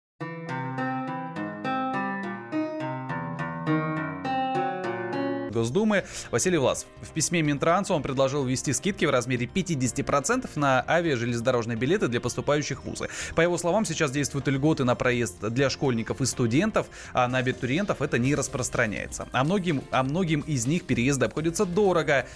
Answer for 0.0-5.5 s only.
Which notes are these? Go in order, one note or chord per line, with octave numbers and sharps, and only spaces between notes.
E3
C3
C4
E3
G#2
C4
G3
A#2
D#4
C3
E2
E2
D#3
F#2
C4
F#3
A#2
C#4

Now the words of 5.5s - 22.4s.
Госдумы Василий Власов. В письме Минтрансу он предложил ввести скидки в размере 50% на авиа-железнодорожные билеты для поступающих в вузы. По его словам, сейчас действуют льготы на проезд для школьников и студентов, а на абитуриентов это не распространяется. А многим, а многим из них переезды обходятся дорого,